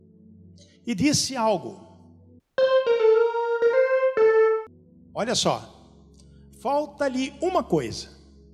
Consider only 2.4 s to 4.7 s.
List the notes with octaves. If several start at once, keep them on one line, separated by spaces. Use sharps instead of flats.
C5
A#4
A4
A#4
A#4
C5
A4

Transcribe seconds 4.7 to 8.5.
Olha só. Falta-lhe uma coisa.